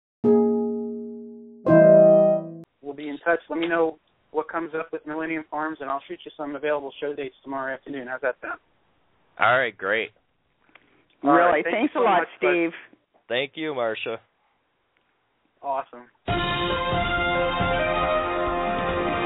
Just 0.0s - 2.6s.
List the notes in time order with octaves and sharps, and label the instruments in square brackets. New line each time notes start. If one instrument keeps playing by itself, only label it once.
[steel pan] A#3 G#4
[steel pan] E3 E4 C5 [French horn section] G3 D#5